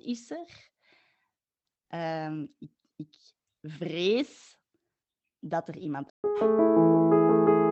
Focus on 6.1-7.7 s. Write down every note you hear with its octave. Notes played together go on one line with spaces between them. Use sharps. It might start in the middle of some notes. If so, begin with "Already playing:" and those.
G#4
A3
E4
E3
A3
G#4
A3
G#4